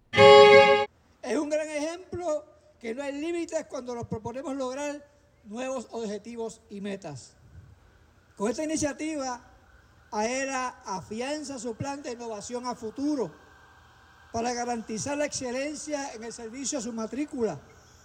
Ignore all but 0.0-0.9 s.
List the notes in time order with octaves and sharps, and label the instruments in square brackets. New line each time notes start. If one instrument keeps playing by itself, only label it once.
[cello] G#4 C#5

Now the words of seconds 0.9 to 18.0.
es un gran ejemplo que no hay límites cuando nos proponemos lograr nuevos objetivos y metas. Con esta iniciativa, AERA afianza su plan de innovación a futuro para garantizar la excelencia en el servicio a su matrícula,